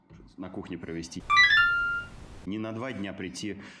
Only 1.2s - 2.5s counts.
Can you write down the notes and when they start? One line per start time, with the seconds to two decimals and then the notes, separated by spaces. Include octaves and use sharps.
1.30 D6
1.37 B6
1.43 G#6
1.50 A6
1.57 F6